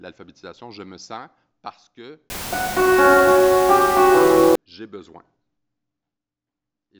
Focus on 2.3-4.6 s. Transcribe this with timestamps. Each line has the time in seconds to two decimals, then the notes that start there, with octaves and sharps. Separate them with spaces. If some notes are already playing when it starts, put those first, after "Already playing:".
2.52 F#5
2.77 F#4
2.98 C#4
3.27 F#4
3.69 G4
3.97 F#4
4.14 E3